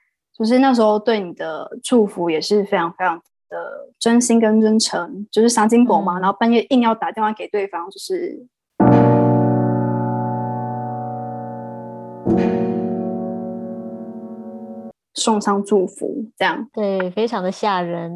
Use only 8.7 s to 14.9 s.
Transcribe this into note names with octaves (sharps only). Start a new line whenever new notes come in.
B2 F#3 A#3 D4 F#4
A2 F#3 A#3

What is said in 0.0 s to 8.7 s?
就是那时候对你的祝福也是非常非常。的真心跟真诚，就是杀金狗嘛，然后半夜硬要打电话给对方，就是